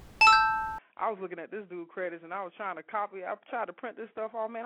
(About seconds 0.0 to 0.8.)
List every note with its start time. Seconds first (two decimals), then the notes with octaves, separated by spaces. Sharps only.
0.21 A5
0.27 E6
0.33 G6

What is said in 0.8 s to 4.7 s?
I was looking at this dude credits and I was trying to copy. I tried to print this stuff off, man.